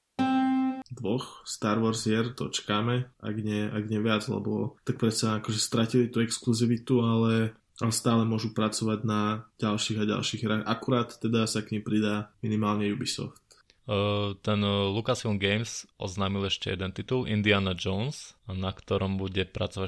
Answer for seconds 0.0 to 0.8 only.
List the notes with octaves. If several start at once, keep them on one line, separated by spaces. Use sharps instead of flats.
C4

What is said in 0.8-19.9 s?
dvoch Star Wars hier dočkáme, ak nie, ak nie viac, lebo tak predsa akože stratili tú exkluzivitu, ale, ale stále môžu pracovať na ďalších a ďalších hrách. Akurát teda sa k nim pridá minimálne Ubisoft. Ten Lucasfilm Games oznámil ešte jeden titul, Indiana Jones, na ktorom bude pracovať